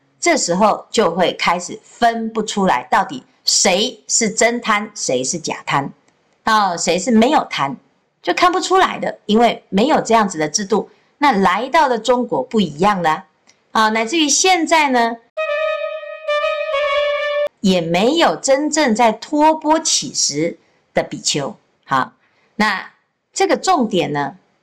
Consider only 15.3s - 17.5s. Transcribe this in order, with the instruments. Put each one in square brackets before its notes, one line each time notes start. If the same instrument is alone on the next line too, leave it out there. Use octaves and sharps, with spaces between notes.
[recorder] D#5
D5
D#5
D5
D#5
C#5
D5
C#5
D5
D5